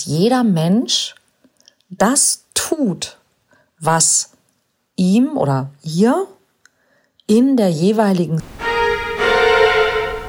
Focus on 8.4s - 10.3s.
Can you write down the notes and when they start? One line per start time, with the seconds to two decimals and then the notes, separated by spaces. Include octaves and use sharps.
8.60 G#4 A#4
9.20 A4 A#4 C5 F5 F#5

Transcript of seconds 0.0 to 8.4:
jeder Mensch das tut, was ihm oder ihr in der jeweiligen